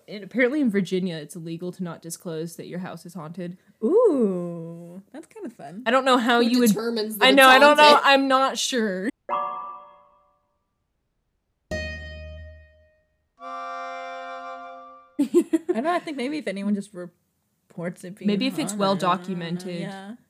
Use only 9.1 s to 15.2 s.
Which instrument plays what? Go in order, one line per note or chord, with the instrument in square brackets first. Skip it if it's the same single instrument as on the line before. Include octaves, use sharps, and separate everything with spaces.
[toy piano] D5 F#5 A#5 B5 C#6 D6
[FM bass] D#2 [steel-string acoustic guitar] D#5
[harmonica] C4 F5 D6